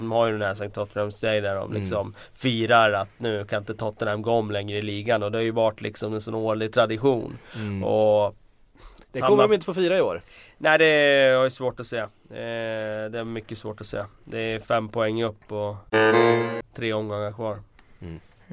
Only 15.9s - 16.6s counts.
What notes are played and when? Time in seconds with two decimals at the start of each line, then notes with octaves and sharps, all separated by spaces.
15.93 A2
16.12 A#2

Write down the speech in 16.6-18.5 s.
tre omgångar kvar.